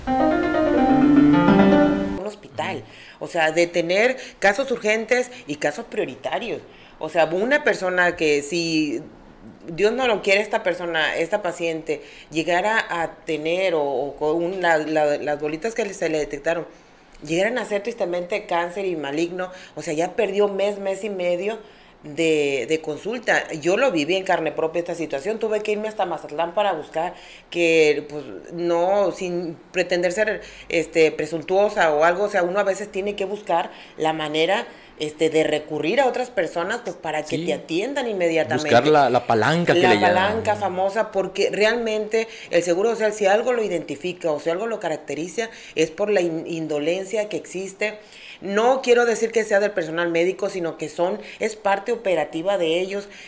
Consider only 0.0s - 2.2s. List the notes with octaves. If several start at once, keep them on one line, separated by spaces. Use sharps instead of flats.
C4
D#4
F4
F4
D#4
D4
B3
C4
D3
D3
D3
F3
G3
G3
D4